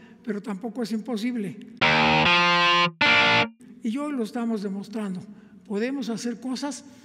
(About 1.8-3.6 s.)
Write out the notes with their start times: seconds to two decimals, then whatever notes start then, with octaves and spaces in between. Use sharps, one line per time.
1.82 D#2
2.26 F3
3.02 A#3 D4